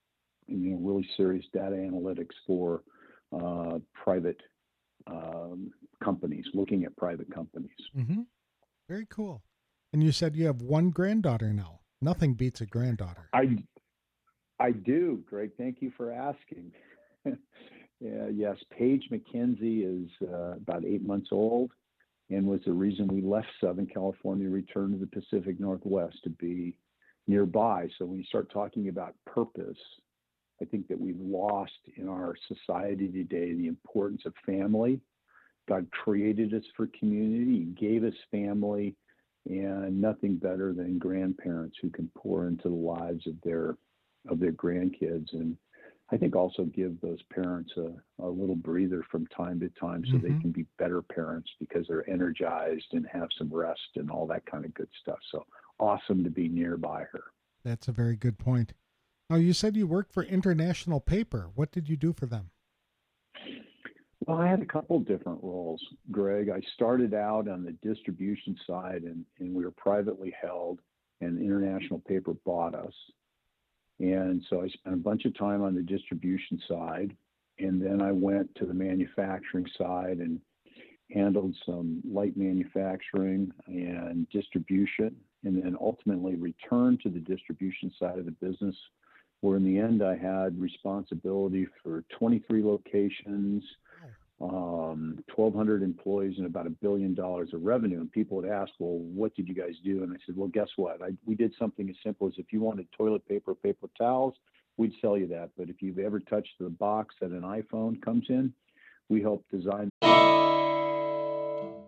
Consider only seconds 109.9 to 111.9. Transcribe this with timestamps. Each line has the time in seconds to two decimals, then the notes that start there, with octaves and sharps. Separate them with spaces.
110.02 D3 E4 D#5 A#5 C#6 D6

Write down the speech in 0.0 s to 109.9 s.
you know really serious data analytics for uh, private um, companies, looking at private companies. Mm-hmm. Very cool. And you said you have one granddaughter now. Nothing beats a granddaughter. I, I do, Greg. Thank you for asking. yeah, yes, Paige McKenzie is uh, about eight months old and was the reason we left Southern California, and returned to the Pacific Northwest to be nearby. So when you start talking about purpose, I think that we've lost in our society today the importance of family. God created us for community, He gave us family, and nothing better than grandparents who can pour into the lives of their of their grandkids and I think also give those parents a, a little breather from time to time so they Mhm. can be better parents because they're energized and have some rest and all that kind of good stuff. So awesome to be nearby her. That's a very good point. Now, you said you worked for International Paper. What did you do for them? Well, I had a couple different roles, Greg. I started out on the distribution side, and, and we were privately held, and International Paper bought us. And so I spent a bunch of time on the distribution side, and then I went to the manufacturing side and handled some light manufacturing and distribution, and then ultimately returned to the distribution side of the business, where in the end I had responsibility for 23 locations, um, 1,200 employees, and about a billion dollars of revenue. And people would ask, "Well, what did you guys do?" And I said, "Well, guess what? I, we did something as simple as if you wanted toilet paper, paper towels, we'd sell you that. But if you've ever touched the box that an iPhone comes in, we helped design